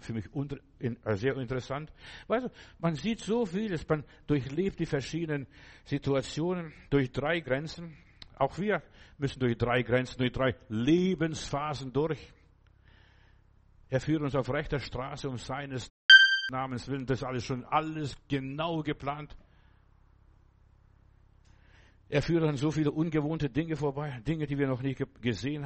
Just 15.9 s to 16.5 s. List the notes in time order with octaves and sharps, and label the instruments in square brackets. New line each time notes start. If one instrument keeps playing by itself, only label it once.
[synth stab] G6